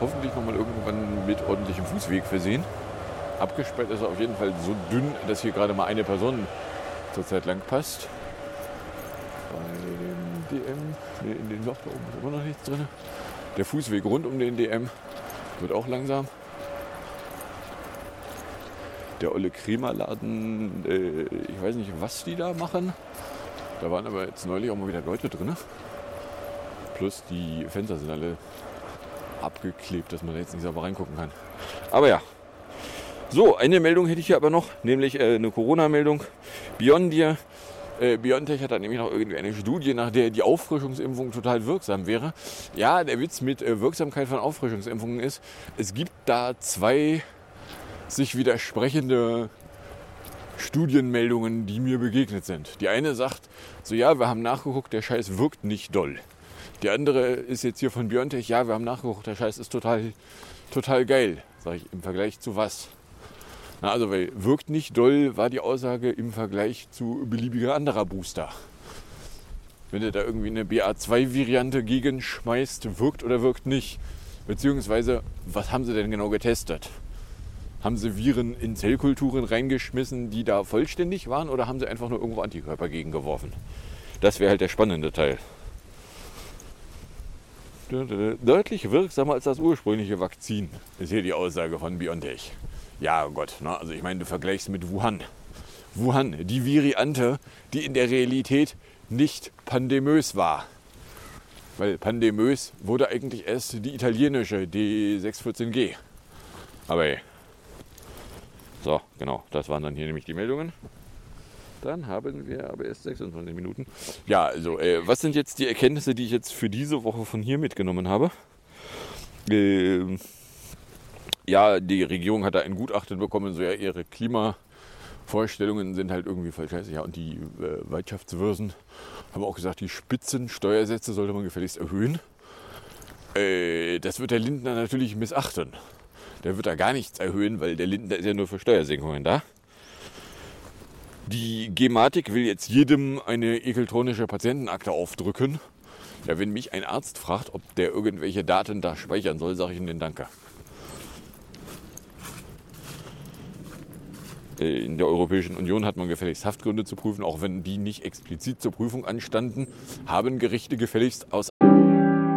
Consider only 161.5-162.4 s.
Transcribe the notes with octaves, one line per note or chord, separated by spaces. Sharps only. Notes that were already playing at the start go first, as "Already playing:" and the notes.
E3 G3 C#4 G4